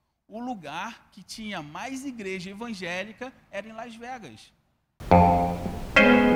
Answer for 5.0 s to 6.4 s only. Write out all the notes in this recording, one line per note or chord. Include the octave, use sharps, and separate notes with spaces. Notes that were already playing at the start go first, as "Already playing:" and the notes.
F2
G#3 B3 C#4 C5 D#5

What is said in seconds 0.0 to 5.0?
o lugar que tinha mais igreja evangélica era em Las Vegas.